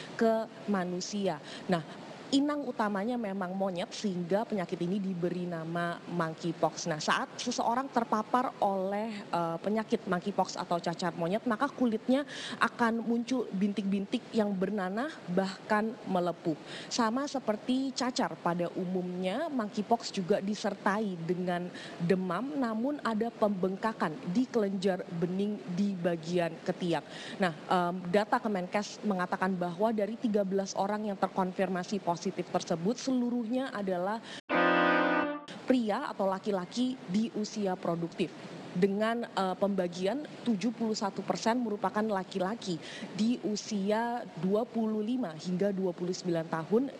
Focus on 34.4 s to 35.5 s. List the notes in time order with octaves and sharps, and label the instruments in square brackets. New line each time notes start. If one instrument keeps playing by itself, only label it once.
[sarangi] F3 [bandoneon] C4 D#4 B4 [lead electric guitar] D4